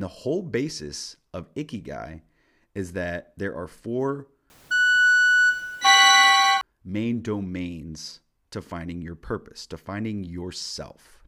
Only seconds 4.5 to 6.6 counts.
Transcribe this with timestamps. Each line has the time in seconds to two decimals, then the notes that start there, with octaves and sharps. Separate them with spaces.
4.71 F#6
5.85 G5 C#6 F#6 B6